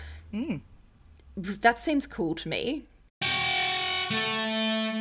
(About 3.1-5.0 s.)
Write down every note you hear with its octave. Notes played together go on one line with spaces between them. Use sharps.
F#4 G5
A3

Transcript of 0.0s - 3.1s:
hmm. that seems cool to me.